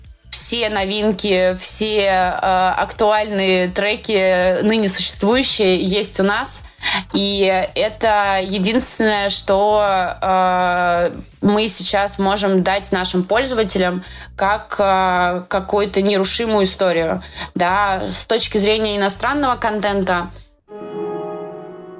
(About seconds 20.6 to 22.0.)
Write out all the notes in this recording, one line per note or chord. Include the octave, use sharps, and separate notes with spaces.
G#3 G#4
F#3
D#3
F3
D#3
F#4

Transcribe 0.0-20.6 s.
все новинки, все э, актуальные треки, ныне существующие, есть у нас. И это единственное, что э, мы сейчас можем дать нашим пользователям как э, какую-то нерушимую историю. Да, с точки зрения иностранного контента,